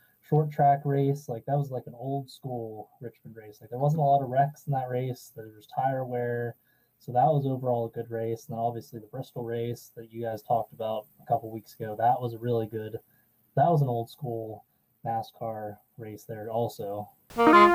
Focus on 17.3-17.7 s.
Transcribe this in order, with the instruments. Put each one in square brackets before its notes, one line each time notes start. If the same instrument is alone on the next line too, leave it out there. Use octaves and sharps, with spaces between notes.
[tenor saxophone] A#3
[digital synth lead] D#4
[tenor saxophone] G#3 [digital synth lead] F4